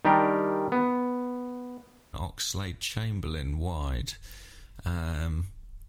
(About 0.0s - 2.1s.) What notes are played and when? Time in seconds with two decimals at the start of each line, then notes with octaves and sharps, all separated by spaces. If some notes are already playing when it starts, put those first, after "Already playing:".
0.05 D#3 G3 D4 G4 A#4
0.72 B3